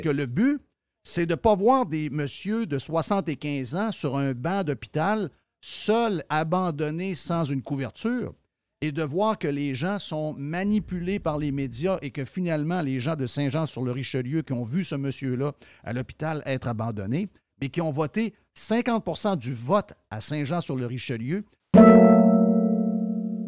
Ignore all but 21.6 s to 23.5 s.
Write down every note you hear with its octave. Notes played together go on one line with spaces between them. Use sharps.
F#3 A3 A#3 E5